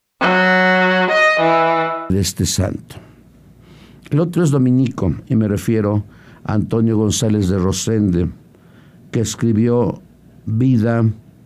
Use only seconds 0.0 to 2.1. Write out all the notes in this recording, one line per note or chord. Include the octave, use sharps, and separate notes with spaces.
F#3
D#5
E3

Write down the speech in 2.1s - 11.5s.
de este santo. El otro es Dominico, y me refiero a Antonio González de Rosende, que escribió Vida